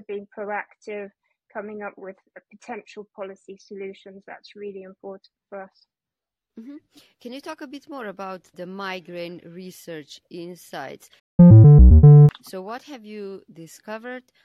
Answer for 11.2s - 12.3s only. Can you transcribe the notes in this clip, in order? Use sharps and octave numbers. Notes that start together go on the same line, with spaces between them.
F3
A2
D3
B1
D#2
D3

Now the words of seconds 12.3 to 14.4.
So, what have you discovered?